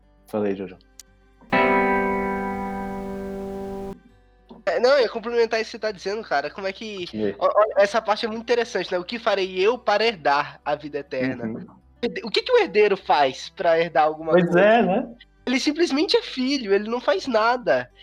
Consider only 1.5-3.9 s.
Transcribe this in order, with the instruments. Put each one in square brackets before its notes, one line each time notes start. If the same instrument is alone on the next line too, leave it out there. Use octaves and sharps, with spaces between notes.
[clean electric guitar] G3 B3 C4 E5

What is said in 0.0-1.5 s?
falei, Jojo.